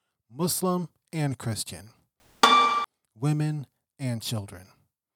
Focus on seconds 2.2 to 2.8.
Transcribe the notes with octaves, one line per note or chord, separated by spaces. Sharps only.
D6